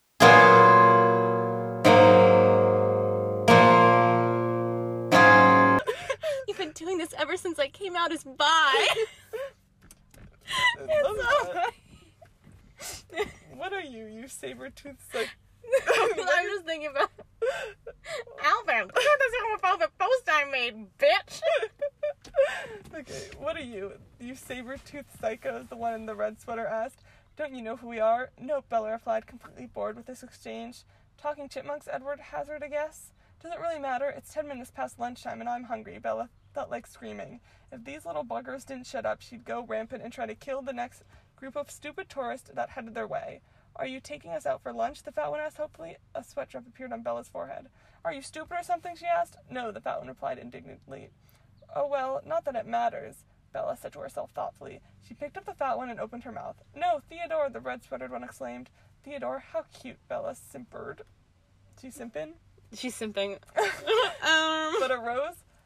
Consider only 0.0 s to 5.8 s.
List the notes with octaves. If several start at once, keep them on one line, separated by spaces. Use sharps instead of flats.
A#2 F#3 B3 F4 G#4
G#2 F#3 A#3
A#2 F3 A#3
G#2 F#3 C#4 F4 G#4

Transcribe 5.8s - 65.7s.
you've been doing this ever since I came out as bi. It's so What are you, you saber toothed like I'm just thinking about Alvin. Look at this homophobic post I made, bitch. Okay, what are you? You saber toothed psychos, the one in the red sweater asked. Don't you know who we are? Nope, Bella replied, completely bored with this exchange. Talking chipmunks, Edward hazarded a guess. Doesn't really matter. It's ten minutes past lunchtime and I'm hungry, Bella felt like screaming. If these little buggers didn't shut up, she'd go rampant and try to kill the next group of stupid tourists that headed their way. Are you taking us out for lunch? The fat one asked hopefully. A sweat drop appeared on Bella's forehead. Are you stupid or something? she asked. No, the fat one replied indignantly. Oh, well, not that it matters, Bella said to herself thoughtfully. She picked up the fat one and opened her mouth. No, Theodore, the red sweatered one exclaimed. Theodore, how cute, Bella simpered. She simping? She's simping. um, But a rose,